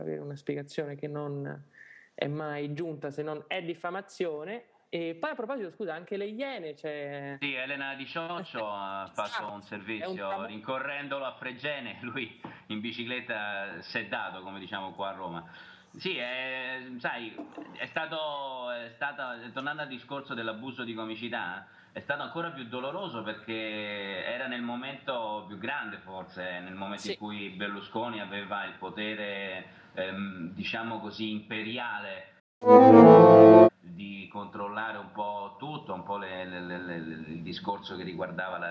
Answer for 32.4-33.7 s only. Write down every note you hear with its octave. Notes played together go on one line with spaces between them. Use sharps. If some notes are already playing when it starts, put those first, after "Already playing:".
A2 B3
A2 C4
A#3
E3 A3
F3
A2
F3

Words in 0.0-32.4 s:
avere una spiegazione che non è mai giunta se non è diffamazione, e poi a proposito, scusa, anche le Iene c'è. Sì, Elena Di Cioccio ha fatto un servizio un rincorrendolo a Fregene, lui in bicicletta si è dato, come diciamo qua a Roma. Sì, è, sai, è stato, è stato, tornando al discorso dell'abuso di comicità, è stato ancora più doloroso perché era nel momento più grande forse, nel momento sì. in cui Berlusconi aveva il potere, ehm, diciamo così, imperiale